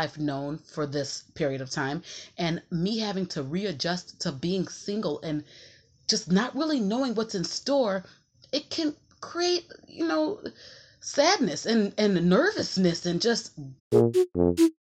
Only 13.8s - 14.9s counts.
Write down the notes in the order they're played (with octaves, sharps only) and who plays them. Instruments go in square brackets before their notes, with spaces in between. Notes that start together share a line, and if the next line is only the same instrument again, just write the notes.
[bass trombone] A#2 [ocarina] G#4
[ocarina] F#4
[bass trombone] F2
[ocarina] E4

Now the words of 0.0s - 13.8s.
I've known for this period of time. And me having to readjust to being single and just not really knowing what's in store, it can create, you know, sadness and, and nervousness and just